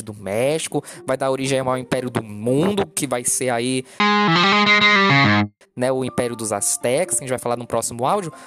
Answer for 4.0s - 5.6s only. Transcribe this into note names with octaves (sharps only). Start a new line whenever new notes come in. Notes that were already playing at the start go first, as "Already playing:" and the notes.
Already playing: G#3
E3
F3
G3
G#3
G#3
G#3
G3
C#3
G#2